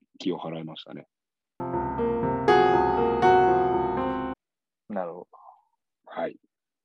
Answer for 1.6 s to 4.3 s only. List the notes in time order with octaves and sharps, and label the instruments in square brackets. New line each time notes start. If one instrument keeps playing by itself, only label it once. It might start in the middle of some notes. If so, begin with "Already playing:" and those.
Already playing: [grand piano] C3 F3
C#2
A#3
C3
F3 F#4 G#4
C#2
A#3
C3 F#4
F3
C#2
C4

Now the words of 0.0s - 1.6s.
気を払いましたね。